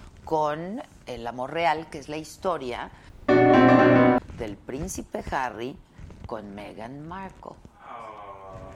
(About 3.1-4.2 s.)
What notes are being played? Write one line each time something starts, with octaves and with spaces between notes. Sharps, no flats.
B2 D4 F#4
F#4
B2 C4 E4
D4
B2 C4
B3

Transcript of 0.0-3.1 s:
con El Amor Real, que es la historia